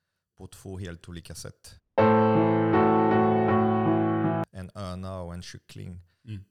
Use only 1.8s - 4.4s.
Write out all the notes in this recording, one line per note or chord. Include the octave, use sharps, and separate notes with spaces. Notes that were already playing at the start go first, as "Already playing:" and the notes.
A2 A4 C5
E3
A2 F#4 A4
A2 F#4
A2 F#4
E3
E3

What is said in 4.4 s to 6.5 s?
En öna och en kyckling. Mm.